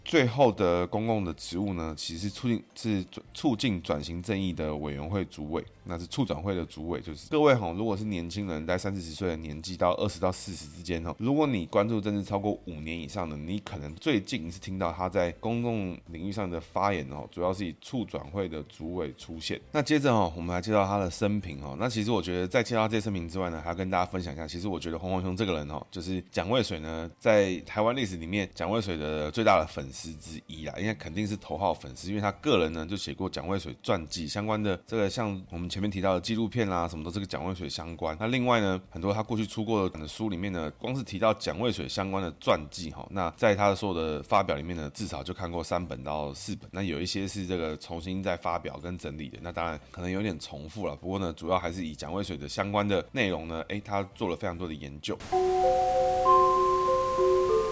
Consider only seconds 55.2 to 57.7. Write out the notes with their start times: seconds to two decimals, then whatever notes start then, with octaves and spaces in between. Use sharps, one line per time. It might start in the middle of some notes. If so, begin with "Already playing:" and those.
55.32 F#4 F#5
55.63 C5
55.78 F#5
55.94 C5
56.25 F#4 C6
56.56 F#4
56.88 C5
57.18 F#4
57.49 A4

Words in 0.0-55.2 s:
最后的公共的职务呢，其实是促进是促进转型正义的委员会主委，那是促转会的主委。就是各位哈，如果是年轻人，在三四十岁的年纪到二十到四十之间哈，如果你关注政治超过五年以上的，你可能最近是听到他在公共领域上的发言哦，主要是以促转会的主委出现。那接着哈，我们来介绍他的生平哈。那其实我觉得在介绍这些生平之外呢，还要跟大家分享一下，其实我觉得黄黄雄这个人哈，就是蒋渭水呢，在台湾历史里面，蒋渭水的最大的粉丝。之一啦，应该肯定是头号粉丝，因为他个人呢就写过蒋渭水传记相关的这个，像我们前面提到的纪录片啦，什么都是跟蒋渭水相关。那另外呢，很多他过去出过的书里面呢，光是提到蒋渭水相关的传记哈，那在他的所有的发表里面呢，至少就看过三本到四本。那有一些是这个重新再发表跟整理的，那当然可能有点重复了。不过呢，主要还是以蒋渭水的相关的内容呢，诶，他做了非常多的研究。